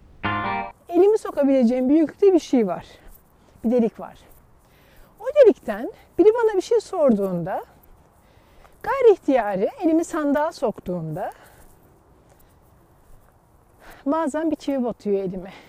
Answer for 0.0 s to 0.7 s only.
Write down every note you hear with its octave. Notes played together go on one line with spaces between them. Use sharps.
G#2 D4 F4
G3 A#3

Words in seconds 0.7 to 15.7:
elimi sokabileceğim büyüklükte bir şey var. Bir delik var. O delikten biri bana bir şey sorduğunda gayri ihtiyari elimi sandığa soktuğumda bazen bir çivi batıyor elime.